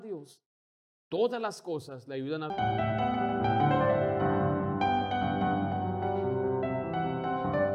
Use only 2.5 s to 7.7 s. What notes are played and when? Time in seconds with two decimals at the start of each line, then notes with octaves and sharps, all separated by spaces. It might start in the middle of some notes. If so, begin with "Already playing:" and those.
Already playing: G3 G5
2.58 A2 F#5
2.78 A2 E5
2.98 B3 F#5
3.14 G3 F#5
3.29 F#5
3.40 A2 G5
3.60 D3 F#5
3.71 C5
3.80 G2 D5
3.89 E5
4.00 G3
4.20 G2 F#5
4.40 G2
4.60 G2
4.81 B3 G5
5.01 B3
5.11 F#5
5.22 G2
5.41 G2 F#5
5.62 G2
5.72 F#5
5.81 F#3
6.02 G3 F#5
6.23 C3
6.43 C3
6.63 C3 E5
6.83 E3
6.94 F#5
7.04 C3
7.24 C4 F#5
7.44 G2
7.53 D5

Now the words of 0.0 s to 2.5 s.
Dios, todas las cosas le ayudan a